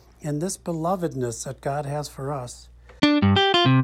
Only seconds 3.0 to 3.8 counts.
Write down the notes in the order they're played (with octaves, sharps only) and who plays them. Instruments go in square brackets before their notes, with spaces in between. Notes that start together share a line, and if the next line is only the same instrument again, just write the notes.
[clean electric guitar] D4
G2
G4
F4
C3